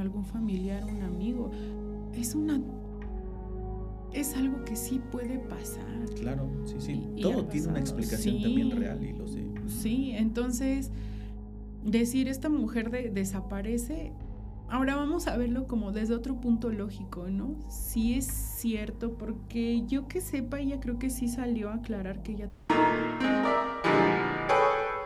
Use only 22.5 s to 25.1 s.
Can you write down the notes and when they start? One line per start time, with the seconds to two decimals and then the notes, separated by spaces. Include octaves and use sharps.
22.70 A#2 D#3 A3 A#3 A#5
23.20 G#3 C4
23.43 A#4 D5 E5
23.84 A#2 D3 E3 F3 G3 G#3
24.49 G#4 A4 B4 C#5 G5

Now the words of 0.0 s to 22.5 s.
algún familiar, un amigo. Es una es algo que sí puede pasar. Claro, sí, sí. Todo tiene una explicación también real y lo sé. Sí, entonces decir esta mujer desaparece, ahora vamos a verlo como desde otro punto lógico, ¿no? Sí es cierto, porque yo que sepa, ella creo que sí salió a aclarar que ella